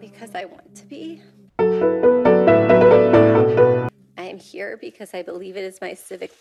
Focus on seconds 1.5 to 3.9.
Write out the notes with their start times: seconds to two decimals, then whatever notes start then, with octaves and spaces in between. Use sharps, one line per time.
1.59 F#3 A4
1.81 E4 B4
2.03 B3 B4
2.25 F#3 A4 D5
2.47 A2 B4 E5
2.69 F#3 B4 E5
2.81 B4
2.91 B3 A4 D5
3.13 A2 A4 D5
3.35 B2 A4
3.57 B2 B4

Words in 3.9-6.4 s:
I am here because I believe it is my civic